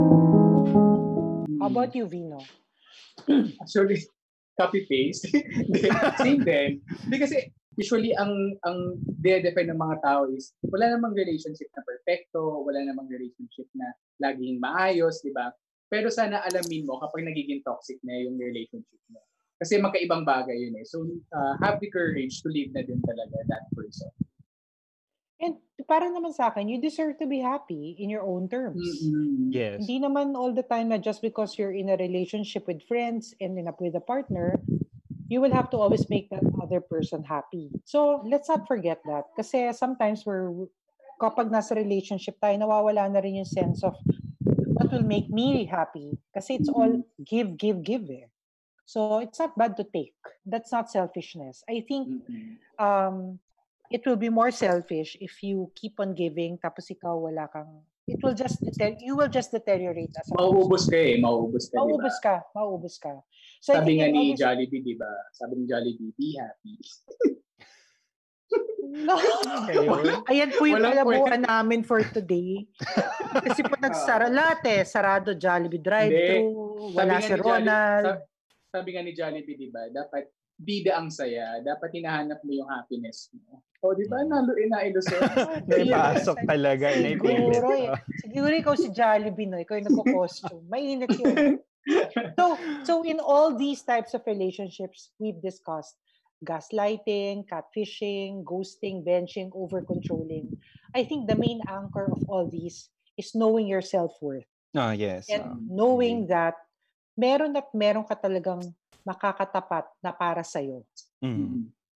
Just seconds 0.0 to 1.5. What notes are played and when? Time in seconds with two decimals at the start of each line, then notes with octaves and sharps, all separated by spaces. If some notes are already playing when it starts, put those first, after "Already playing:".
Already playing: E3 C4 D#4
0.11 E3
0.32 G#3
0.54 C#4
0.74 G#3
0.95 G#3
1.17 E4